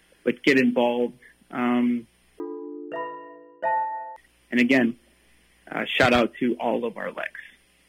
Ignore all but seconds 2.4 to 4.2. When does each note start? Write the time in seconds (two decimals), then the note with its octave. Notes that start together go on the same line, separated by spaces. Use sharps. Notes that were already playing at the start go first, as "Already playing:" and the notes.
Already playing: D4 F4 A4
2.92 B4 E5 B5
3.63 C5 E5 A5